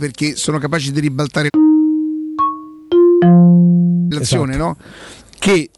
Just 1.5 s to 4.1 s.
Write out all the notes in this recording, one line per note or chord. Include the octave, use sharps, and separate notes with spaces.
D#4
C#6
F4
F3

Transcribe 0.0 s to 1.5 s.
perché sono capaci di ribaltare